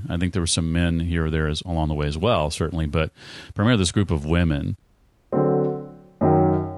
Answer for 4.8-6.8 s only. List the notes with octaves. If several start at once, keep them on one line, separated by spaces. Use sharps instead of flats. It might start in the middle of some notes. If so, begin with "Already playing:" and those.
D3 F#3 C4
F#2 D#3 F#3